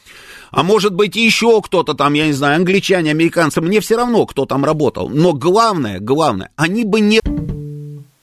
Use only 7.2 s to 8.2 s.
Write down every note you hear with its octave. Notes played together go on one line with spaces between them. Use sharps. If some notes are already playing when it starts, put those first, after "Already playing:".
D4
D#3
D3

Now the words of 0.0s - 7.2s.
А может быть еще кто-то там, я не знаю, англичане, американцы, мне все равно, кто там работал. Но главное, главное, они бы не